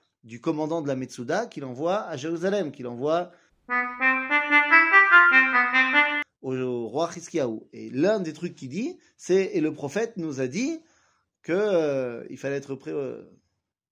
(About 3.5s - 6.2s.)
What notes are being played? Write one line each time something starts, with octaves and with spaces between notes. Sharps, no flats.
B3
C4
D4
D4
E4
G4
F4
C4
B3
C4
D4